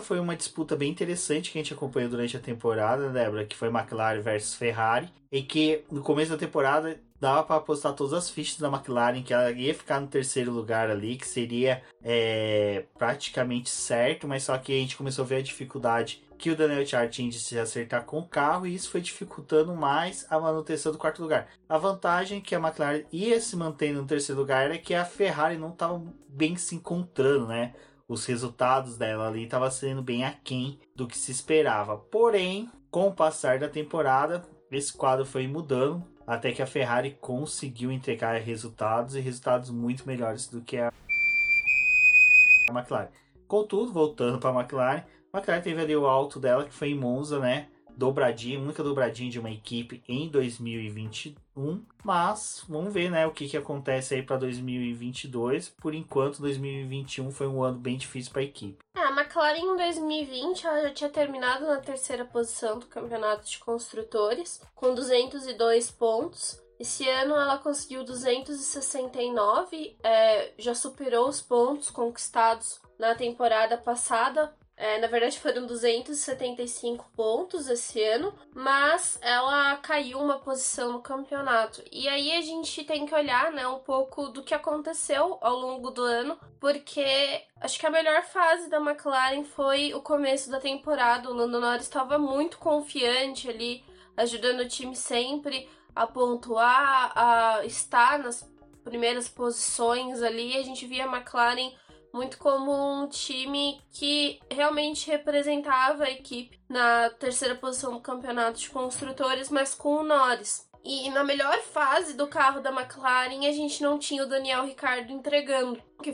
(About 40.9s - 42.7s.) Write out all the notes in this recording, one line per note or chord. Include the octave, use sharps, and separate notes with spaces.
D7
D#7